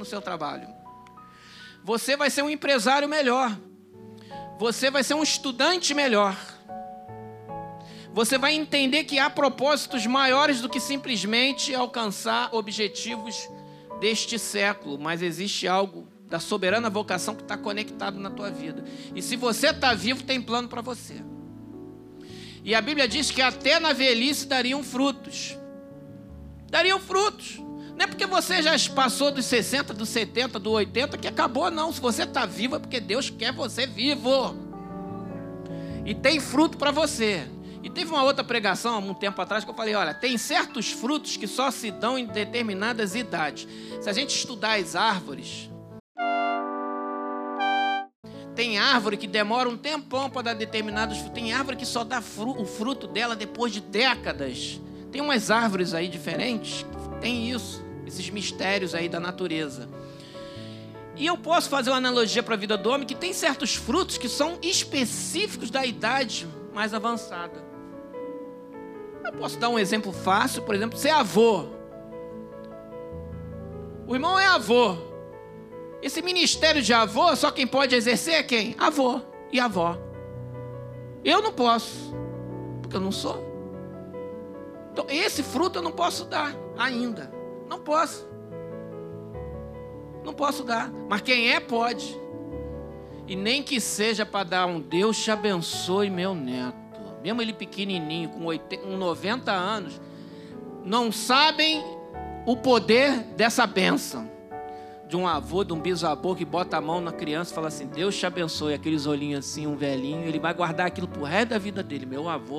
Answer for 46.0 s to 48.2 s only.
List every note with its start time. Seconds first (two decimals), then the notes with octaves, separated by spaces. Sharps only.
46.17 B3 D4 G4 F5
47.59 G5